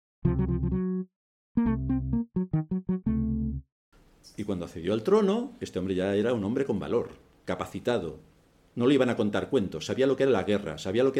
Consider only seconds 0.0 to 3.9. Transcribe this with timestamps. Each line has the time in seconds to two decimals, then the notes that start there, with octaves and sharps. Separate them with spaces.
0.25 C3 F3
0.28 C#2
0.39 F#3
0.48 F3
0.63 F3
0.72 F#3
1.57 A#3
1.65 C2 A3
1.69 C3
1.89 C4
2.13 A#3
2.36 F#3
2.53 D#3
2.71 F#3
2.89 F#3
3.06 C#2 C3 A3